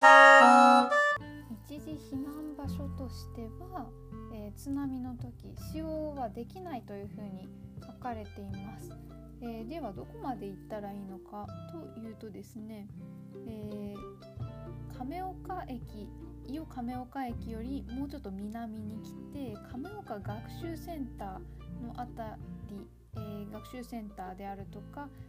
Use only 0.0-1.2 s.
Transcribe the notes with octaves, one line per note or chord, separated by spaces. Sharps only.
C#4 C#5 D#5 A#5
B3 C#4 E6
D5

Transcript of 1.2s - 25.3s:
一時避難場所としては、えー、津波の時使用はできないというふうに書かれています、えー、ではどこまで行ったらいいのかというとですね、えー、亀岡駅伊予亀岡駅よりもうちょっと南に来て亀岡学習センターの辺り、えー、学習センターであるとか